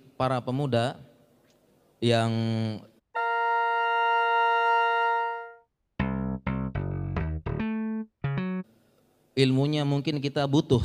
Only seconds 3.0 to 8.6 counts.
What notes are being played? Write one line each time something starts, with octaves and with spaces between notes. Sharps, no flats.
A#4 F5 A#5
C2
C2
F#1
D#2
D1
A3
C#3
F#3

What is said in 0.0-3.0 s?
para pemuda yang